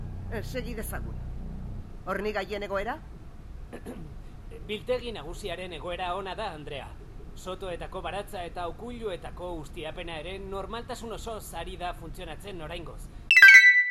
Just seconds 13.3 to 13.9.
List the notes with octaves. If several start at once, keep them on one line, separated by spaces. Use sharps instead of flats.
E7
B6
G6
C#7
B6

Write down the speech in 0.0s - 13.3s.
eh, segi dezagun. Horni gaien egoera? Biltegi nagusiaren egoera ona da, Andrea. Sotoetako baratza eta okuiluetako ustiapena ere normaltasun oso zari da funtzionatzen oraingoz.